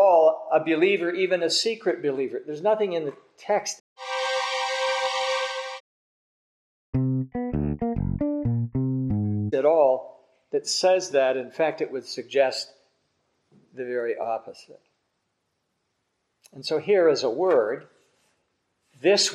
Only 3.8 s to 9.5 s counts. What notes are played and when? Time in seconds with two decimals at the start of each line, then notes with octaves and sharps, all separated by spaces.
3.96 C5 G5 A#5 B5 C#6 D6
6.94 C3
7.35 B3
7.53 D2
7.82 A#3
7.96 F#1
8.21 D4
8.45 A#2
8.75 C3
9.10 G#2